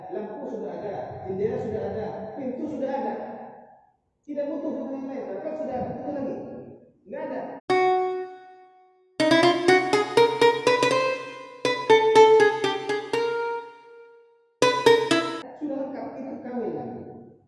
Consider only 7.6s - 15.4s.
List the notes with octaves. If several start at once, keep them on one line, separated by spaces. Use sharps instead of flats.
F#4
D#4
E4
F4
F#4
G#4
A#4
A#4
B4
B4
C5
B4
A4
A4
G#4
G4
G#4
A#4
B4
A#4
E4